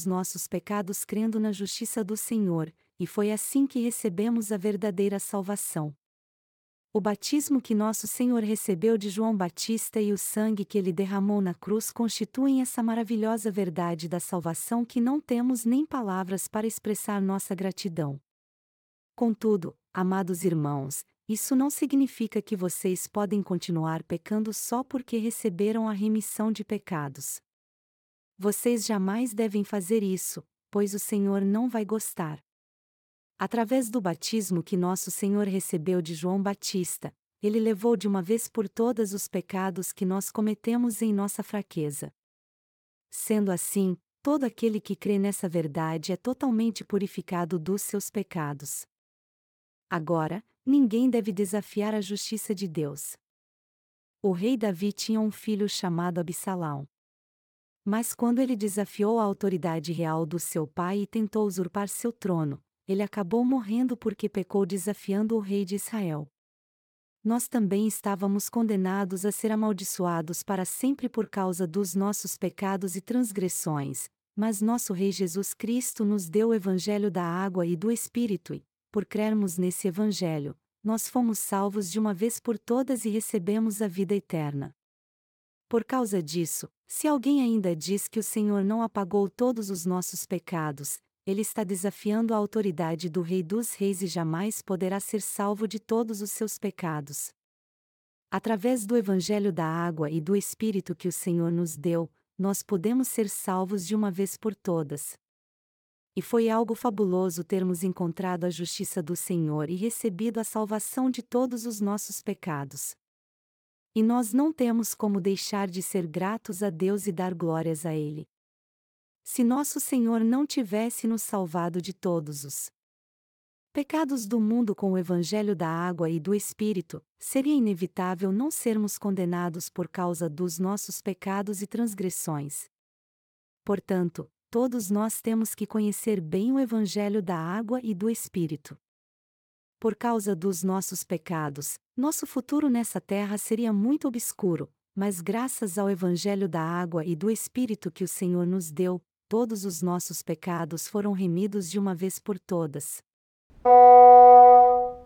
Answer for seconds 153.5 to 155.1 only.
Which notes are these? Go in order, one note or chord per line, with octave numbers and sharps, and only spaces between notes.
B3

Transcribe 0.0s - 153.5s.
nossos pecados crendo na justiça do Senhor, e foi assim que recebemos a verdadeira salvação. O batismo que nosso Senhor recebeu de João Batista e o sangue que ele derramou na cruz constituem essa maravilhosa verdade da salvação que não temos nem palavras para expressar nossa gratidão. Contudo, amados irmãos, isso não significa que vocês podem continuar pecando só porque receberam a remissão de pecados. Vocês jamais devem fazer isso, pois o Senhor não vai gostar. Através do batismo que nosso Senhor recebeu de João Batista, ele levou de uma vez por todas os pecados que nós cometemos em nossa fraqueza. Sendo assim, todo aquele que crê nessa verdade é totalmente purificado dos seus pecados. Agora, ninguém deve desafiar a justiça de Deus. O rei Davi tinha um filho chamado Absalão. Mas quando ele desafiou a autoridade real do seu pai e tentou usurpar seu trono, ele acabou morrendo porque pecou desafiando o rei de Israel. Nós também estávamos condenados a ser amaldiçoados para sempre por causa dos nossos pecados e transgressões, mas nosso Rei Jesus Cristo nos deu o Evangelho da água e do Espírito e, por crermos nesse Evangelho, nós fomos salvos de uma vez por todas e recebemos a vida eterna. Por causa disso, se alguém ainda diz que o Senhor não apagou todos os nossos pecados, ele está desafiando a autoridade do Rei dos Reis e jamais poderá ser salvo de todos os seus pecados. Através do Evangelho da Água e do Espírito que o Senhor nos deu, nós podemos ser salvos de uma vez por todas. E foi algo fabuloso termos encontrado a justiça do Senhor e recebido a salvação de todos os nossos pecados. E nós não temos como deixar de ser gratos a Deus e dar glórias a Ele. Se nosso Senhor não tivesse nos salvado de todos os pecados do mundo com o Evangelho da água e do Espírito, seria inevitável não sermos condenados por causa dos nossos pecados e transgressões. Portanto, todos nós temos que conhecer bem o Evangelho da água e do Espírito. Por causa dos nossos pecados, nosso futuro nessa terra seria muito obscuro, mas graças ao Evangelho da água e do Espírito que o Senhor nos deu, todos os nossos pecados foram remidos de uma vez por todas.